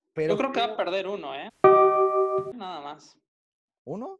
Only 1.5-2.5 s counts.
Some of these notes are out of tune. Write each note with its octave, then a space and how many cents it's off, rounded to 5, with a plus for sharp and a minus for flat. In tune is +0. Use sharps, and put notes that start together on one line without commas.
G4 -45 D#5 +0 D6 +0